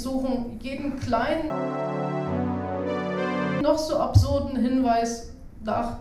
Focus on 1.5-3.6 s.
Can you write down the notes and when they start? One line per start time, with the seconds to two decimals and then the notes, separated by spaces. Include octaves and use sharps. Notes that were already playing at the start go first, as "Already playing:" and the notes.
Already playing: D3 F#3 C4 E5
2.26 F#2 D3 F#3 B3
2.86 D5
3.16 C5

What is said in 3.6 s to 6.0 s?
noch so absurden Hinweis nach